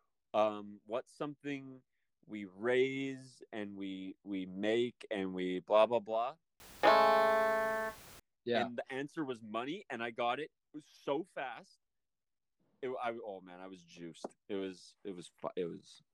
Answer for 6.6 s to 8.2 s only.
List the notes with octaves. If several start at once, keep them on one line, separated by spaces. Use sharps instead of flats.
C#3 G#3 A3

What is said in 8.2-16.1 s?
Yeah. And the answer was money, and I got it, it was so fast. It, I, oh man, I was juiced. It was, it was, it was.